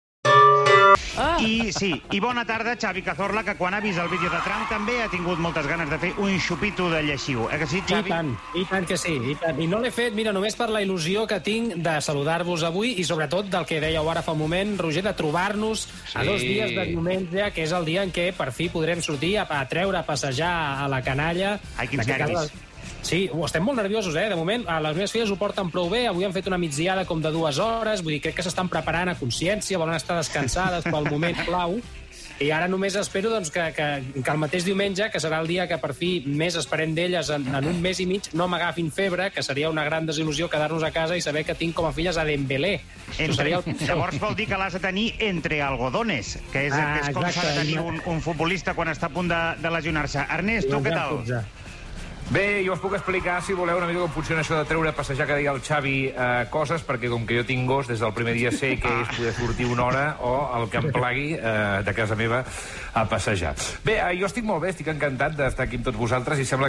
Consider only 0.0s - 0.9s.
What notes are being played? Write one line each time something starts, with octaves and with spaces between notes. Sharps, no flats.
C#3 D5
G3 D5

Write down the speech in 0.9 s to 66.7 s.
Ah. I sí, i bona tarda Xavi Cazorla, que quan ha vist el vídeo de Trump també ha tingut moltes ganes de fer un xupito de lleixiu. Eh que sí, I Xavi? tant, i tant que sí. I, tant. I no l'he fet, mira, només per la il·lusió que tinc de saludar-vos avui i sobretot del que dèieu ara fa un moment, Roger, de trobar-nos a Sí. dos dies de diumenge, que és el dia en què per fi podrem sortir a, a treure, a passejar a la canalla. Ai, quins nervis. cada- Sí, ho estem molt nerviosos, eh? De moment, a les meves filles ho porten prou bé. Avui han fet una migdiada com de dues hores. Vull dir, crec que s'estan preparant a consciència, volen estar descansades pel moment clau. I ara només espero doncs, que, que, que el mateix diumenge, que serà el dia que per fi més esperem d'elles en, en un mes i mig, no m'agafin febre, que seria una gran desil·lusió quedar-nos a casa i saber que tinc com a filles a Dembélé. Entre, seria el... Llavors vol dir que l'has de tenir entre algodones, que és, Ah, que és com s'ha de tenir un, un futbolista quan està a punt de, de lesionar-se. Ernest, tu què tal? Bé, jo us puc explicar, si voleu, una mica com funciona això de treure a passejar, que deia el Xavi, eh, coses, perquè com que jo tinc gos, des del primer dia sé que és poder sortir una hora o el que em plagui eh, de casa meva a passejar. Bé, eh, jo estic molt bé, estic encantat d'estar aquí amb tots vosaltres i sembla